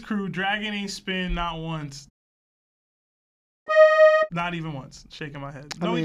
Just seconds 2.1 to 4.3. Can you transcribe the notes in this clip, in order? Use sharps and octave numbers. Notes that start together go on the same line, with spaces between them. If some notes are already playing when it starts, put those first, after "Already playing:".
D#5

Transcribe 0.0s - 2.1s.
crew. Dragon ain't spin not once,